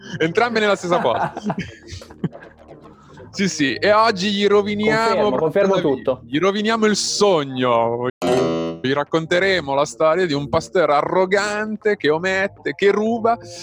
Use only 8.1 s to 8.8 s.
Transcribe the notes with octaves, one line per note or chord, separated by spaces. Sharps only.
F2
B2
C3
E2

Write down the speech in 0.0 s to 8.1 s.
Entrambe nella stessa posa. Sì, sì, e oggi gli roviniamo. Confermo, confermo tutto. Gli roviniamo il sogno.